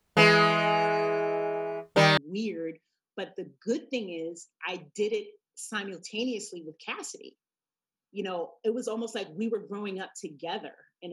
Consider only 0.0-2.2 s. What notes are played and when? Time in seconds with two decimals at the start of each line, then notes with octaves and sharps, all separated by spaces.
0.17 E3 G#3
1.96 D#3 G3